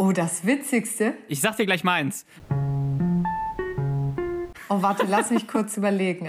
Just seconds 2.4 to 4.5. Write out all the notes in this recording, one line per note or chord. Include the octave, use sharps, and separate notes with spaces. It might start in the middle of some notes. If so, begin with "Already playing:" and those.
C#3
F3
A5
F#4
C#3
F4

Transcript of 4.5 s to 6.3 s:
Oh, warte, lass mich kurz überlegen.